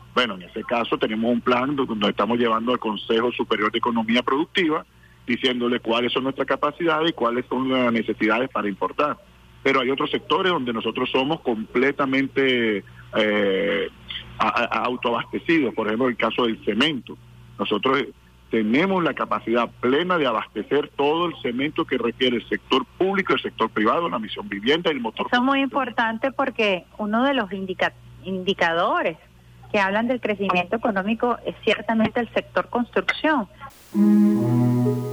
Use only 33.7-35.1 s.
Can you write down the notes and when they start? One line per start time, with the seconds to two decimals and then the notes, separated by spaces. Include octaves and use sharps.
33.94 G#3 E4
34.39 B2
34.85 G#4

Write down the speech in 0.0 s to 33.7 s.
Bueno, en ese caso tenemos un plan donde estamos llevando al Consejo Superior de Economía Productiva diciéndole cuáles son nuestras capacidades y cuáles son las necesidades para importar. Pero hay otros sectores donde nosotros somos completamente eh, autoabastecidos, por ejemplo el caso del cemento. Nosotros tenemos la capacidad plena de abastecer todo el cemento que requiere el sector público, el sector privado, la misión vivienda y el motor. Eso es muy importante porque uno de los indicadores que hablan del crecimiento económico es ciertamente el sector construcción.